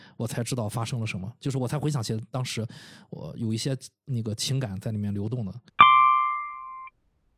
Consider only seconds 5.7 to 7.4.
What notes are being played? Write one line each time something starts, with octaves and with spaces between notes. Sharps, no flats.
C6 D6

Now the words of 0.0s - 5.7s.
我才知道发生了什么。就是我才回想起当时我有一些那个情感在里面流动的